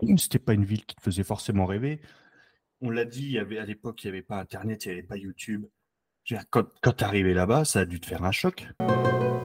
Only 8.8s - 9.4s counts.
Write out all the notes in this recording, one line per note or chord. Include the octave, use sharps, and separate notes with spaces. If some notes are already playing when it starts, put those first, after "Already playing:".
Already playing: B2 F#3 A3
C5
C5
B4